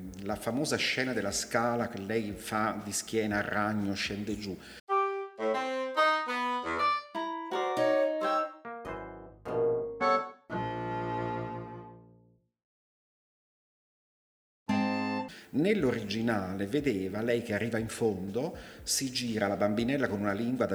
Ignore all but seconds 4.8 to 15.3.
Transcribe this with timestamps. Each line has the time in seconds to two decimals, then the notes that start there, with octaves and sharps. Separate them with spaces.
4.89 G4
5.38 A2
5.54 C4
5.97 D#4
6.27 B3
6.63 E2
6.79 D5
7.15 E4 A#5
7.51 F#4 A#4 C5 D5
7.77 D#4 C#5
8.21 C5 C#5 G5 E6
8.65 A#3
8.85 G#1 F#2 E3 C5 D#5
9.45 A#1 B2 F3 A#3 C#4
10.01 C3 G3 B3 A4 C#5 F#5
10.50 A#1 F3
14.69 G#2 G#3 C4 G5 A5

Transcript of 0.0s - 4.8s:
la famosa scena della scala che lei fa di schiena a ragno, scende giù